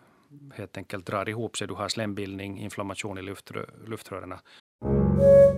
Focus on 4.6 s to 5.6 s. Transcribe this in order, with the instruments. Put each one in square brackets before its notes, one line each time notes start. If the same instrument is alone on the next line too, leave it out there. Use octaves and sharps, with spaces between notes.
[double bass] F#1 C#2
[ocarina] C#5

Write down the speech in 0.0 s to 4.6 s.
helt enkelt drar ihop sig. Du har slembildning, inflammation i luftrö, luftrören